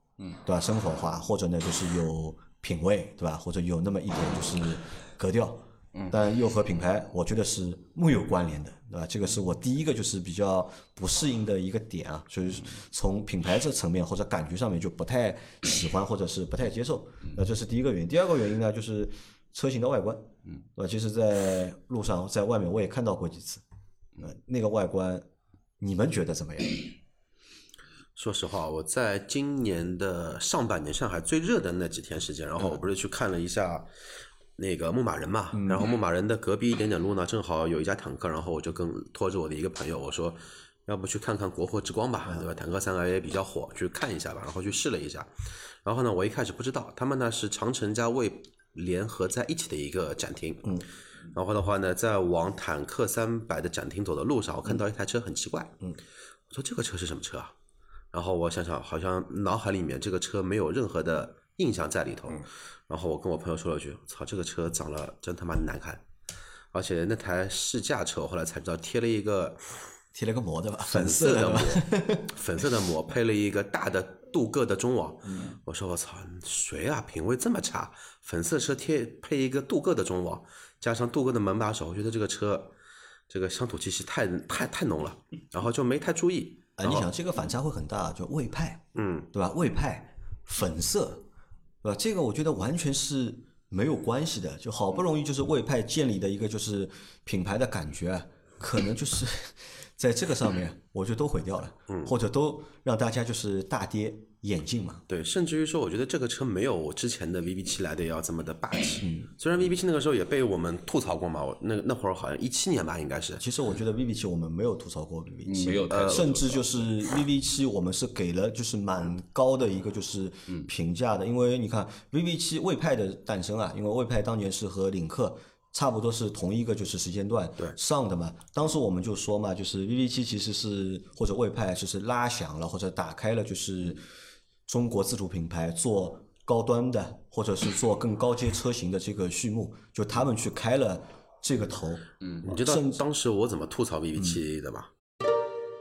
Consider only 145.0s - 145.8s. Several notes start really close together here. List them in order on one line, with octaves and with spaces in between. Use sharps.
G4 D5 A#4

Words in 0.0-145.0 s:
嗯，对吧？生活化，或者呢就是有品味，对吧？或者有那么一点就是格调嗯但又和品牌我觉得是木有关联的，对吧？这个是我第一个就是比较不适应的一个点啊，所以从品牌这层面或者感觉上面就不太喜欢或者是不太接受。那这是第一个原因。第二个原因呢，就是车型的外观，嗯，对吧？其实，在路上在外面我也看到过几次，那，那个外观你们觉得怎么样？说实话，我在今年的上半年上海最热的那几天时间，然后我不是去看了一下那个牧马人嘛，然后牧马人的隔壁一点点路呢，正好有一家坦克，然后我就跟拖着我的一个朋友我说，要不去看看国货之光吧，对吧？坦克三 A 也比较火，去看一下吧，然后去试了一下，然后呢，我一开始不知道，他们呢是长城加魏联合在一起的一个展厅，嗯，然后的话呢，在往坦克三百的展厅走的路上，我看到一台车很奇怪，嗯，我说这个车是什么车啊？然后我想想，好像脑海里面这个车没有任何的印象在里头。然后我跟我朋友说了句：“操，这个车长得真他妈难看！”而且那台试驾车，我后来才知道贴了一个贴了个膜对吧？粉色的膜，粉色的膜配了一个大的镀铬的中网。我说我操，谁啊？品味这么差？粉色车贴配一个镀铬的中网，加上镀铬的门把手，我觉得这个车这个乡土气息太太太浓了。然后就没太注意。啊，你想这个反差会很大，就魏派，嗯，对吧？魏派粉色，对吧？这个我觉得完全是没有关系的，就好不容易就是魏派建立的一个就是品牌的感觉，可能就是在这个上面，我觉得都毁掉了，嗯，或者都让大家就是大跌眼镜嘛。对，甚至于说，我觉得这个车没有我之前的 VB 七来的要这么的霸气。虽然 VB 七那个时候也被我们吐槽过嘛，我那那会儿好像一七年吧，应该是。其实我觉得 VB 七我们没有吐槽过 VB 七，没有呃，甚至就是 VB 七我们是给了就是蛮高的一个就是 评价的，因为你看 VB 七魏派的诞生啊，因为魏派当年是和领克。差不多是同一个就是时间段上的嘛，当时我们就说嘛，就是 VV 七其实是或者魏派就是拉响了或者打开了就是 中国自主品牌做高端的或者是做更高阶车型的这个序幕，就他们去开了这个头。嗯，你知道当时我怎么吐槽 VV 七的吗？